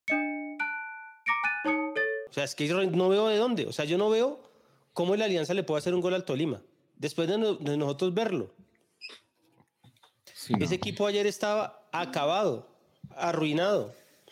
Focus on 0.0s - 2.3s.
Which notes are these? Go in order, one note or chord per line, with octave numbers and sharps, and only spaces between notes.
D4 D#5 C#7
A5 F#6 D7
A#5 D6 A#6 C#7 D7
G#5 F#6 A6 D#7
D#4 C#5 A5 D#6 C#7
A4 C#5 A6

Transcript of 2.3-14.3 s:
O sea, es que yo no veo de dónde, o sea, yo no veo cómo la Alianza le puede hacer un gol al Tolima después de, nosotros verlo. Ese equipo ayer estaba acabado, arruinado.